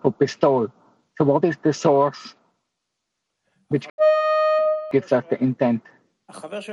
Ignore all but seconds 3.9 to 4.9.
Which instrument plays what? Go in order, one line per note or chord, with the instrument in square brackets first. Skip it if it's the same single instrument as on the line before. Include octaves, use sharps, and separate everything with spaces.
[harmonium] D#5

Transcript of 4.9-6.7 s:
gives us the intent?